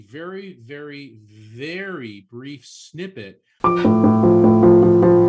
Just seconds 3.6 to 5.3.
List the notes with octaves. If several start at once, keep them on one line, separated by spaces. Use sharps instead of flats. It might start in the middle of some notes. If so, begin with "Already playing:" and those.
F3 D6
A2
A2
F3
A2
F3
F3
F3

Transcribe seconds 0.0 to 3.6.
very, very, very brief snippet